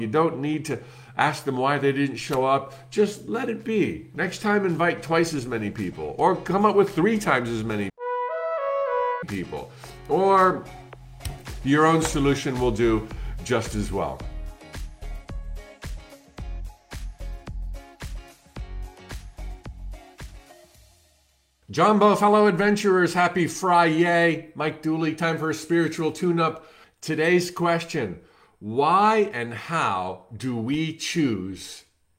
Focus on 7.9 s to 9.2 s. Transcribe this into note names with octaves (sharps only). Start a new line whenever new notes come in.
B4
E5
C#5
B4